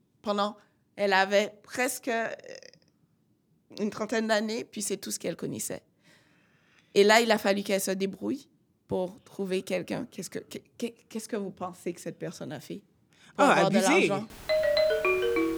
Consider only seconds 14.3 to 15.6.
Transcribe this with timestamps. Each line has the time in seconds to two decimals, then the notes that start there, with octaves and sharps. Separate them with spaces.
14.49 D#5
14.63 D5
14.77 D#5
14.90 A4
15.05 F#4
15.22 A#4
15.36 E4